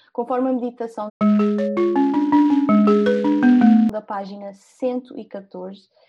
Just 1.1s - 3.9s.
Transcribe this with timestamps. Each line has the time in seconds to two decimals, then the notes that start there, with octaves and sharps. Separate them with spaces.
1.21 G#3
1.39 G#4
1.58 C#5
1.77 F4
1.96 C#4
2.14 D4
2.32 D4
2.50 C#4
2.69 G#3
2.87 G#4
3.06 B4
3.24 D4
3.43 B3
3.61 A3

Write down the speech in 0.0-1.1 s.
conforme a meditação